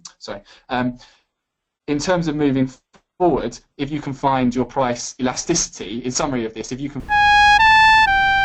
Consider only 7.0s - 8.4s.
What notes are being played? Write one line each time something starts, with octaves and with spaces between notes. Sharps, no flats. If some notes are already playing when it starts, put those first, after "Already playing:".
G#5
A5
G5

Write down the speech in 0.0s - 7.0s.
sorry um, in terms of moving forward, if you can find your price elasticity, in summary of this, if you can